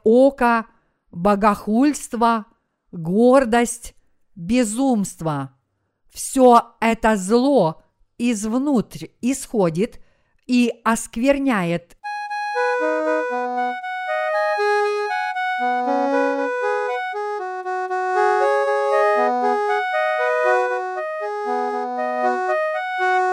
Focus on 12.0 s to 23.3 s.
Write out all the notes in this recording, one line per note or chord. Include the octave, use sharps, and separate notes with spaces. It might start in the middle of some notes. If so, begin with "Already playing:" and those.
G#5
G#5
B4
D#4
B4
B3
F#5
F#5
D#5
G#5
G#4
G#5
F#5
F#5
B3
C#4
B4
B4
G#4
F#5
G#4
F#4
F#4
F#4
G#4
C#5
G#4
D#5
B3
G#4
F#5
D#5
B4
F#4
F#4
D#5
G#4
B3
B3
D#5
F#4
D#5
F#5
F#4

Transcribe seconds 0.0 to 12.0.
око, богохульство, гордость, безумство. Все это зло извнутрь исходит и оскверняет